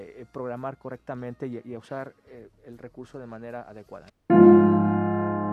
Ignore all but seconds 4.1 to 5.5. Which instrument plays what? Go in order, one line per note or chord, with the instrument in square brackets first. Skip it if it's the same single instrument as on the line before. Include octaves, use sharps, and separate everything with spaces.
[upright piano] G#2 F3 F4